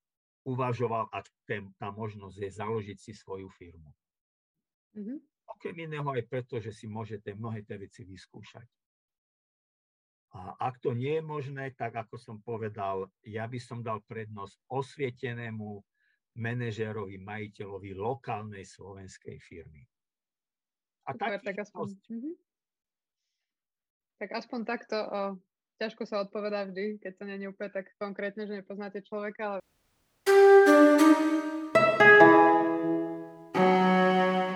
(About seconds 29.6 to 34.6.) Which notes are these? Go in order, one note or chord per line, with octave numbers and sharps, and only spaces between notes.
G4
D4
D#4
E5
G#4
E3
F#3